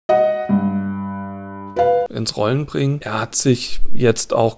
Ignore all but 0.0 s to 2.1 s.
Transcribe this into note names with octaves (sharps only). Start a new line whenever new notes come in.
D#5 F#5
G2
B4 F5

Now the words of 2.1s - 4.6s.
ins Rollen bringen. Er hat sich jetzt auch